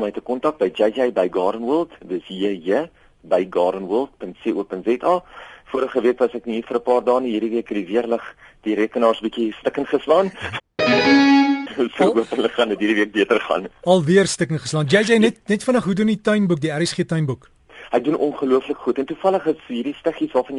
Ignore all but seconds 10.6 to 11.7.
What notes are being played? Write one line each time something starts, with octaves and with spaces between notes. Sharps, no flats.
D#5
B3
G#4
B4
C#4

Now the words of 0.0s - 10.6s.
my te kontak by JJ by Gardenworld dis jy by gardenworld.co.za vorige week was ek nie hier vir 'n paar dae nie hierdie week het die weerlig die rekenaars bietjie stikken geslaan.